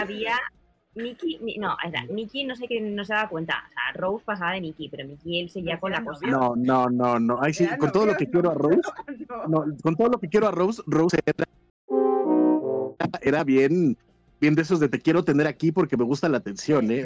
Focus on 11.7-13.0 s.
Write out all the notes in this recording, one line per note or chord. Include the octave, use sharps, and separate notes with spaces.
C4 G4 G#4
F#3 A3 B3 D#4
A2 C3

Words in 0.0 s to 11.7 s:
sabía. Mickey, mi- no, era, Mickey no sé qué no se daba cuenta. O sea, Rose pasaba de Mickey, pero Mickey él seguía No, con la cosa. No, no, no, no. Ay, sí, con todo lo que quiero a no. Rose, No. no, con todo lo que quiero a Rose, Rose era,